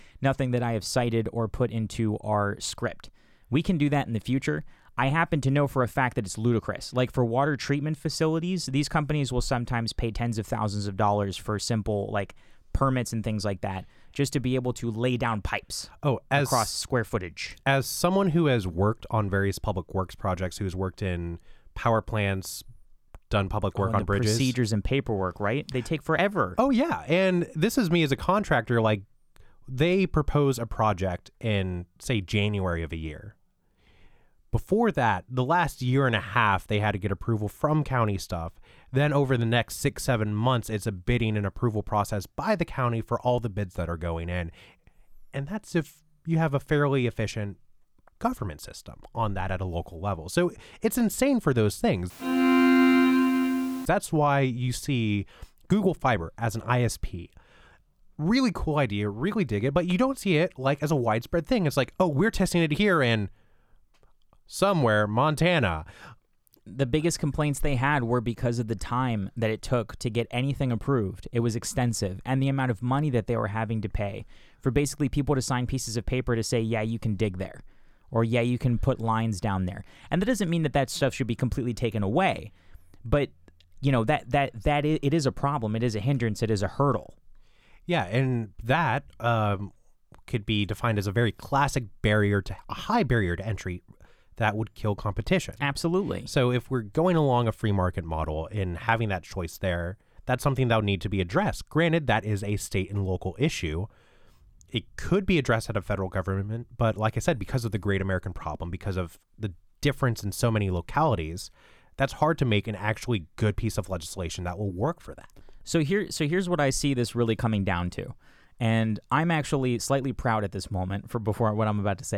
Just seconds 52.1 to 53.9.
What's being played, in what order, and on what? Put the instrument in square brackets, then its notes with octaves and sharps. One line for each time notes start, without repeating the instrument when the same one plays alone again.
[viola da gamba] C4 F4